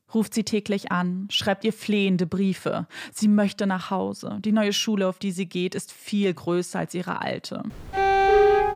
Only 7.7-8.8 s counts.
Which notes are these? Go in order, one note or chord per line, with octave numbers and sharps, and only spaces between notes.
G4
G#4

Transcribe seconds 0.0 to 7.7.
Ruft sie täglich an, schreibt ihr flehende Briefe. Sie möchte nach Hause. Die neue Schule, auf die sie geht, ist viel größer als ihre alte.